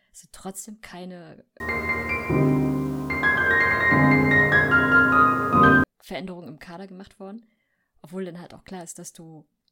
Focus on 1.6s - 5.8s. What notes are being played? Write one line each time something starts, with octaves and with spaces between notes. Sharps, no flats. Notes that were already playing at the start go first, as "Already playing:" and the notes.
Already playing: D#2 A#6
C7
C7
D7
D2 D3 G3 C4 D#4
C7
G#6
G6
A#6
C7
C7
A#6
G1 F2 D3 G#3 C7
C7
A#6
G#6
F6
F6
D#6
G1 F2 D3 G3 A#3 D#6
G6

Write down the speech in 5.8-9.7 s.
Veränderungen im Kader gemacht worden, obwohl dann halt auch klar ist, dass du